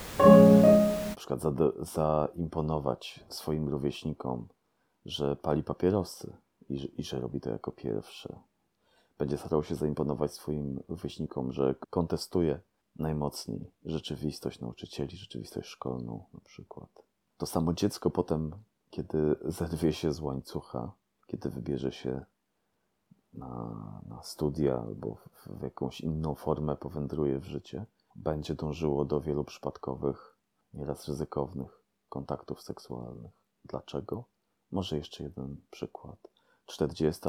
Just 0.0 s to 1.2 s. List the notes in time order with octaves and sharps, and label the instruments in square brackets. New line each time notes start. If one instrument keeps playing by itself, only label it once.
[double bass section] A#2 F3 G#3 C#4 [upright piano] C#5
[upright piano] D#5